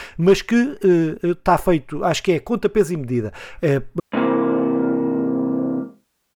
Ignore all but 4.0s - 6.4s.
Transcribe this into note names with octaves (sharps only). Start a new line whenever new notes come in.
G#2 C3 E3 A#3